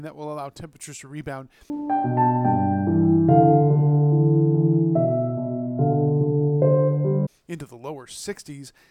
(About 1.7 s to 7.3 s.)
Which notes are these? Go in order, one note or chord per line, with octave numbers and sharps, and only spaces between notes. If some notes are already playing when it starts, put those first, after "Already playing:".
Already playing: D4
G5
B2
A5
G2 G5
E3
D3 F5
D3
E3
E3
B2 E5
B2
D3 F5
D3
D3 C5
G3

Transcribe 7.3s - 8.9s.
into the lower 60s.